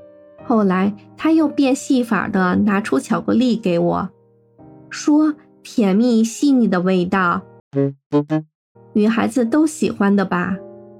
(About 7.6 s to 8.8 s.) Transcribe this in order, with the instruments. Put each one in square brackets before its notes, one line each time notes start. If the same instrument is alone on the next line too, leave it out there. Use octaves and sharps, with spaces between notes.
[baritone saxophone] C#3
D3
D#3